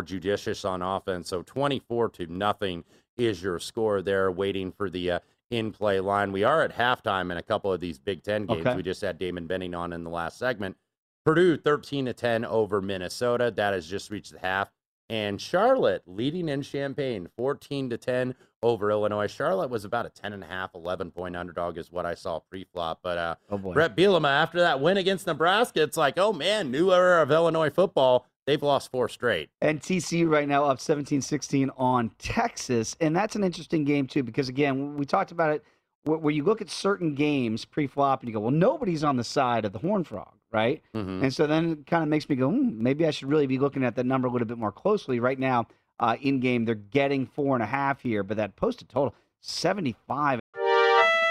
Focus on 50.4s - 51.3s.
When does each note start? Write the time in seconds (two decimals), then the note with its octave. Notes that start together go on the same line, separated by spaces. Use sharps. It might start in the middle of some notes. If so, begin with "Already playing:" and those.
50.56 G4 A#4 D5
50.98 E5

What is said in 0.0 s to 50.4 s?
judicious on offense. So twenty-four to nothing is your score there, waiting for the uh, in-play line. We are at halftime in a couple of these Big Ten games. Okay. We just had Damon Benning on in the last segment. Purdue 13 to 10 over Minnesota. That has just reached the half. And Charlotte leading in Champaign 14 to 10 over Illinois. Charlotte was about a 10 and a half, 11 point underdog is what I saw pre-flop. But uh, Oh. Brett Bielema, after that win against Nebraska, it's like, oh man, new era of Illinois football. They've lost four straight. And TCU right now up 17-16 on Texas, and that's an interesting game too because again, we talked about it where, where you look at certain games pre-flop and you go, well, nobody's on the side of the Horn Frog, right? Mhm. And so then it kind of makes me go, hmm, maybe I should really be looking at that number a little bit more closely. Right now, uh, in game, they're getting four and a half here, but that posted total 75